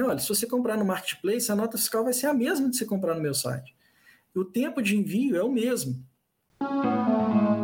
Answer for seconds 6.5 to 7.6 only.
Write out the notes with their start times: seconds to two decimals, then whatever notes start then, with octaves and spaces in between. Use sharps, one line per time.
6.61 C#4
6.84 A2 B3
7.07 A3
7.20 G#2
7.31 A2 G#3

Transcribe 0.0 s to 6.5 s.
Olha, se você comprar no marketplace, a nota fiscal vai ser a mesma de você comprar no meu site. O tempo de envio é o mesmo.